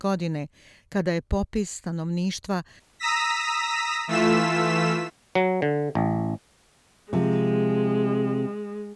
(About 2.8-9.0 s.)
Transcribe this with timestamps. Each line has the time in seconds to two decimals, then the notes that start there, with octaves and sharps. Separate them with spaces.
2.99 A#5 D#6 E6 A#6 B6
4.08 E3 A3 F4 E6 B6 E7
5.35 F#3
5.62 D3
5.95 A1
7.13 C3 F3 G#3